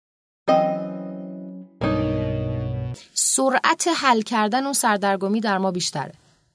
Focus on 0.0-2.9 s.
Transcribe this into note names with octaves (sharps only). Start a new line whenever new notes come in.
E3 F#3 C4 C#4 D#5
B1 G2 B2 A#3 D#4 C#5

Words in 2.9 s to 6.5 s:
سرعت حل کردن اون سردرگمی در ما بیشتره.